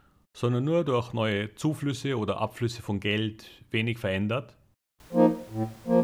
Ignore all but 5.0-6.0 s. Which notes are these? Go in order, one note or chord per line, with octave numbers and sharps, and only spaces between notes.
F3 A#3 D#4
A2
F3 A#3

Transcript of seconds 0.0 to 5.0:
sondern nur durch neue Zuflüsse oder Abflüsse von Geld wenig verändert,